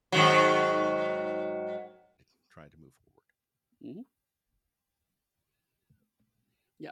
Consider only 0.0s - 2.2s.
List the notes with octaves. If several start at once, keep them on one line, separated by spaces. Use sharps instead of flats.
G#2 D#3 F#3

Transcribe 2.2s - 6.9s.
to trying to move forward. Mm-hmm. Yeah,